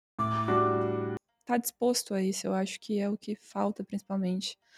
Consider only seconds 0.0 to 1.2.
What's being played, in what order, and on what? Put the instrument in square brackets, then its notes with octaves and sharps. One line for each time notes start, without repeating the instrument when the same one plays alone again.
[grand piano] A2 [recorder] D6
[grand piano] G3 D4 F#4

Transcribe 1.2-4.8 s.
estar disposto a isso. Eu acho que é o que falta, principalmente.